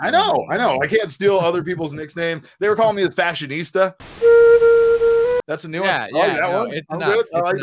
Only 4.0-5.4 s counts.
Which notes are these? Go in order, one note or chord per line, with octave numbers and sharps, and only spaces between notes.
A#4
A#4
A#4
B4